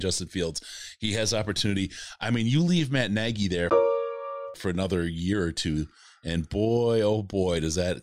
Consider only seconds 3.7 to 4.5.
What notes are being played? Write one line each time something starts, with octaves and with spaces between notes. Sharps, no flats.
A#4 C#5 D6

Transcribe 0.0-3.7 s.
Justin Fields. He has opportunity. I mean, you leave Matt Nagy there